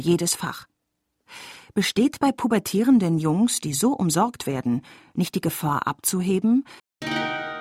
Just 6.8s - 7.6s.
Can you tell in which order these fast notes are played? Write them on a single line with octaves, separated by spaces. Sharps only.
D#4 G5 F#5 A#4